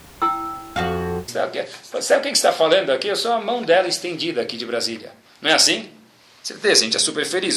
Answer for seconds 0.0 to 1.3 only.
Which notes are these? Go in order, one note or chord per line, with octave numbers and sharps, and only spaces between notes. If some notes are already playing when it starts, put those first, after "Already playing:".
E4 G5 E6
F2 F#4 F5